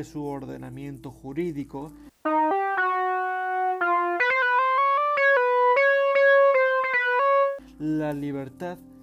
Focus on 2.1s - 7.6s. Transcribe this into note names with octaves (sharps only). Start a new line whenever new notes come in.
D#4
G4
F#4
F4
B4
C5
B4
C5
C#5
D5
C#5
B4
C#5
C#5
C5
C5
B4
C#5